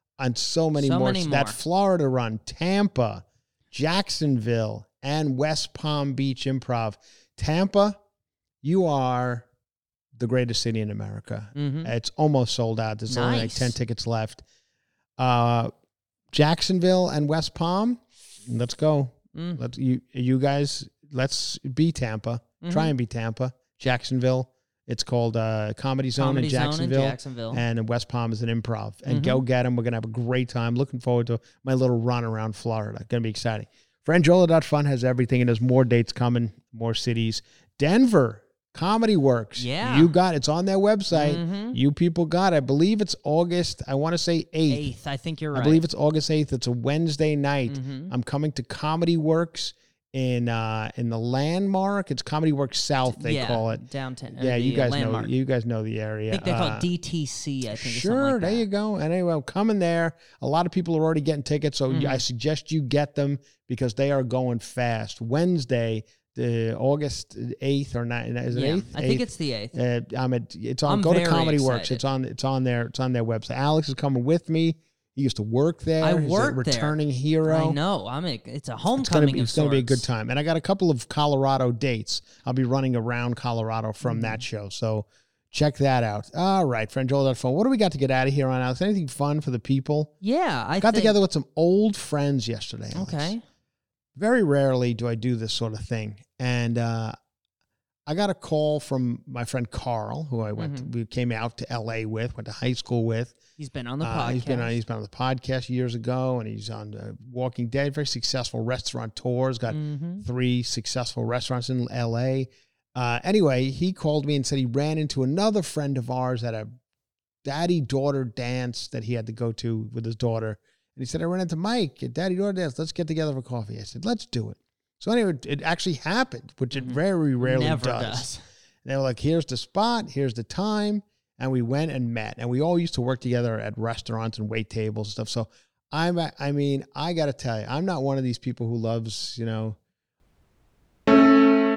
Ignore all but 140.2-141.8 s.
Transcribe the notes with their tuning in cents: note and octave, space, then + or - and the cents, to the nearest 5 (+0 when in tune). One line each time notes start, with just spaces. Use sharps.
A3 +0 C#4 -25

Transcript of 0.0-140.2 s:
and so many So more. many That more. Florida run, Tampa, Jacksonville, and West Palm Beach Improv. Tampa, you are the greatest city in America. Mhm. It's almost sold out. There's only like Nice. 10 tickets left. Uh, Jacksonville and West Palm, let's go. Mm. Let's you you guys let's be Tampa. Mm-hmm. Try and be Tampa. Jacksonville. It's called uh, Comedy Zone Comedy in Zone in Jacksonville. Jacksonville. And in West Palm is an improv. And Mhm. go get them. We're gonna have a great time. Looking forward to my little run around Florida. Gonna be exciting. Franjola.fun has everything and there's more dates coming, more cities. Denver, Comedy Works. Yeah. You got it's on their website. Mhm. You people got it. I believe it's August, I want to say 8th. Eighth, I think you're right. I believe it's August 8th. It's a Wednesday night. Mhm. I'm coming to Comedy Works in uh in the landmark. It's Comedy Works South, they yeah, call it. downtown. Yeah, you guys uh, landmark. know you guys know the area. I think they call Uh, it DTC. I think. Sure, like there you go. And anyway, I'm coming there. A lot of people are already getting tickets, so Mm-hmm. I suggest you get them because they are going fast. Wednesday, the August eighth or nine, is it Yeah, eighth? I think it's the eighth. Uh, I'm at. It's on. I'm go to Comedy Works. It's on. It's on there. It's on their website. Alex is coming with me. He used to work there. I He's worked there. returning hero. I know. I'm. A, it's a homecoming. It's gonna be a good time. And I got a couple of Colorado dates. I'll be running around Colorado from Mm-hmm. that show. So check that out. All right, franjola.fun. What do we got to get out of here on Alex? Anything fun for the people? Yeah, I got think- together with some old friends yesterday. Alex. Okay. Very rarely do I do this sort of thing, and uh, I got a call from my friend Carl, who I went. Mm-hmm. we came out to L.A. with, went to high school with. He's been on the Uh, podcast. he's been on he's been on the podcast years ago, and he's on uh, Walking Dead. Very successful restaurateur. Got Mhm. three successful restaurants in L.A. Uh, anyway, he called me and said he ran into another friend of ours at a daddy daughter dance that he had to go to with his daughter, and he said I ran into Mike at daddy daughter dance. Let's get together for coffee. I said let's do it. So anyway, it- actually happened, which it very rarely Mm-hmm. Never does. does. And they were like, here's the spot, here's the time. And we went and met. And we all used to work together at restaurants and wait tables and stuff. So I'm, I mean, I got to tell you, I'm not one of these people who loves, you know,